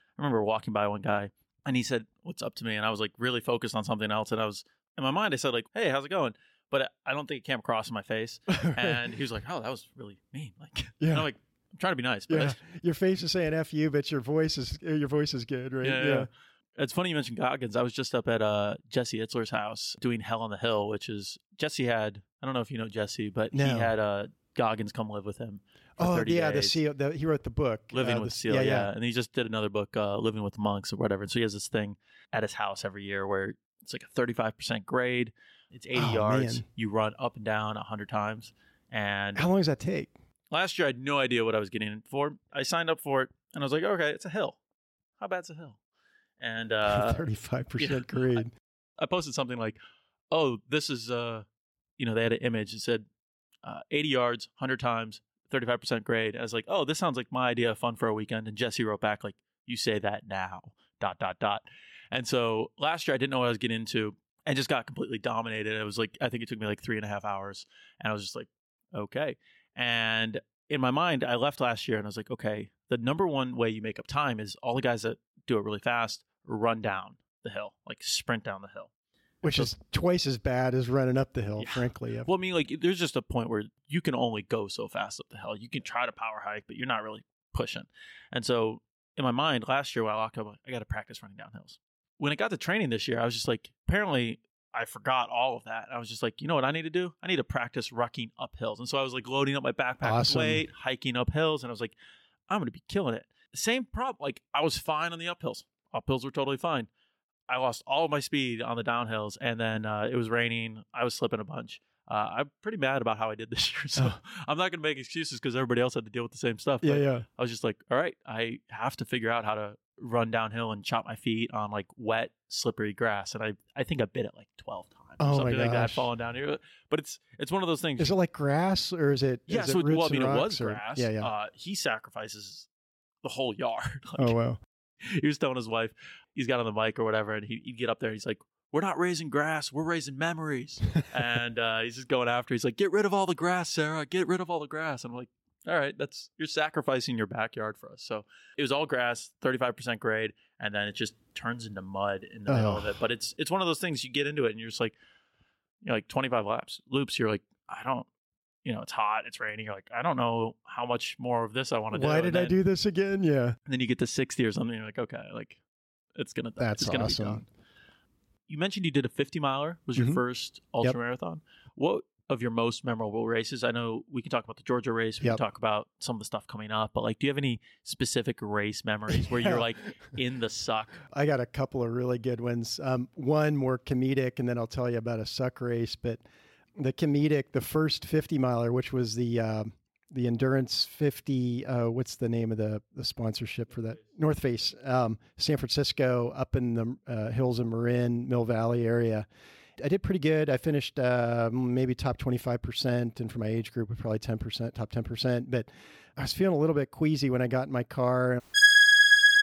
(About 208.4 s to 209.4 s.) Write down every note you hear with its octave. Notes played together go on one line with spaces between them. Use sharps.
G#6